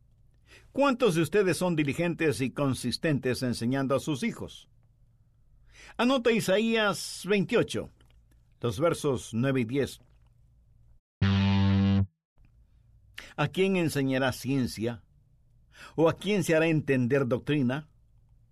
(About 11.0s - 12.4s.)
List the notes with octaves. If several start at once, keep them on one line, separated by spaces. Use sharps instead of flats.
G2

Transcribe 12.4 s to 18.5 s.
¿A quién enseñará ciencia? ¿O a quién se hará entender doctrina?